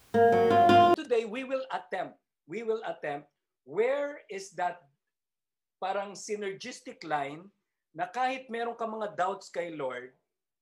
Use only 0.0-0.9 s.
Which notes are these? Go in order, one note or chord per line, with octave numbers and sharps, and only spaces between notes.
A#3
F#3
F4
F4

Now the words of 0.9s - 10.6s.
today we will attempt, we will attempt where is that parang synergistic line na kahit meron ka mga doubts kay Lord,